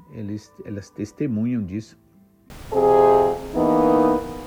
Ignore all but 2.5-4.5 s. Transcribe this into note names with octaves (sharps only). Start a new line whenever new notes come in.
F2 C3 C4 G#4
E3 A#3 B3 D#4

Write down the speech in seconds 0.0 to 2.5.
Eles, elas testemunham disso.